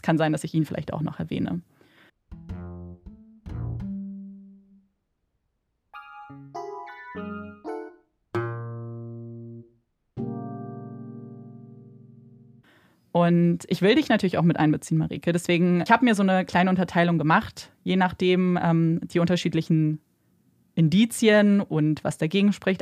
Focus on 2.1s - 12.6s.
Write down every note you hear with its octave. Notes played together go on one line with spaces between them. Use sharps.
E3
F2
A3
A#1 E2
G3
G#5 D6 D#6 F6
C#3
F4 G4 G#4 B5
B5 F#6 A6 B6 C#7
F#2 G#3 D#6 F6
D#4 F4 A4 F#5
A#2
A#2 C#3 G3 A3 A#3 G4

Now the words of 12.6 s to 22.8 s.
Und ich will dich natürlich auch mit einbeziehen, Marike. Deswegen, ich habe mir so eine kleine Unterteilung gemacht, je nachdem ähm, die unterschiedlichen Indizien und was dagegen spricht.